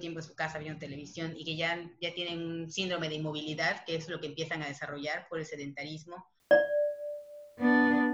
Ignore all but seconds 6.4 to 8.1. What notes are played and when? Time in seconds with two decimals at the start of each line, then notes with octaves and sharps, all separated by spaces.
6.51 D5
7.59 B3 D4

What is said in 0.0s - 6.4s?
tiempo en su casa viendo televisión y que ya, ya tienen un síndrome de inmovilidad, que es lo que empiezan a desarrollar por el sedentarismo,